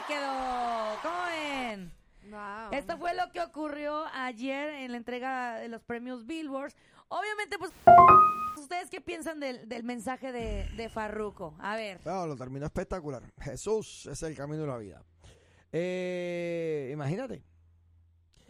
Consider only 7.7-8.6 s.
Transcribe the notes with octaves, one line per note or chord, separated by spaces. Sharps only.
F5
C6
D#6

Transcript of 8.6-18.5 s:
ustedes qué piensan del, del mensaje de, de Farruko. A ver. Bueno, lo terminó espectacular. Jesús es el camino y la vida. Eh, imagínate.